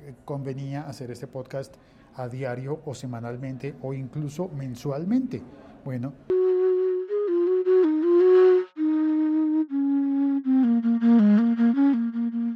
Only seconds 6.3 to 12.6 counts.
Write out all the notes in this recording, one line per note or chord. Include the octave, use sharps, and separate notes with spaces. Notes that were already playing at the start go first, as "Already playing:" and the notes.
Already playing: F#4
G#4
F4
F#4
F#4
D#4
F4
F#4
D#4
C#4
C4
A#3
A#3
A#3
G#3
A#3
A#3
C#4
A#3
A#3
A#3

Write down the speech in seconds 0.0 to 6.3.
convenía hacer este podcast a diario o semanalmente o incluso mensualmente. Bueno,